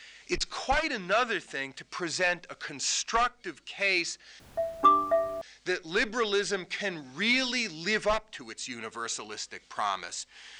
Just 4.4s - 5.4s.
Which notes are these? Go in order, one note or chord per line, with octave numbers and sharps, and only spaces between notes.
E5
D4 G4 D6 D#6
E5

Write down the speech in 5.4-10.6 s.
that liberalism can really live up to its universalistic promise